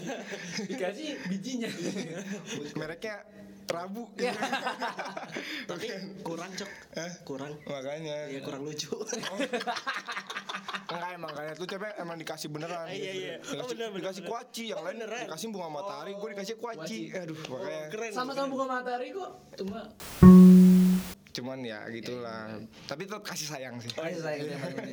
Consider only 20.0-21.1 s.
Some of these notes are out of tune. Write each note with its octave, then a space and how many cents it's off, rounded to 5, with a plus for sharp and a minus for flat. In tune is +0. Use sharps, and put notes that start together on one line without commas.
F#3 -15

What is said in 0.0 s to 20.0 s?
dikasih bijinya Mereknya Rabu. Iya. Tapi kurang, Cok. Hah? Kurang. Makanya. Iya, kurang lucu. Enggak emang kayaknya tuh coba emang dikasih beneran. Iya, iya. Oh, Dikasih, bener, bener, dikasih bener. kuaci, yang Oh, lain beneran? dikasih bunga matahari, gue dikasih kuaci. Aduh, makanya. Keren. sama-sama bunga matahari kok cuma